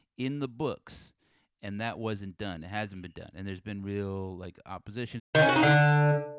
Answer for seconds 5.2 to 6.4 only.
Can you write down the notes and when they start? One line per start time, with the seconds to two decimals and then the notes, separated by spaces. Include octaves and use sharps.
5.35 D#3
5.42 C#4
5.49 F#4
5.56 D#4
5.63 D3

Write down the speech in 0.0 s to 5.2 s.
in the books, and that wasn't done. It hasn't been done, and there's been real like opposition.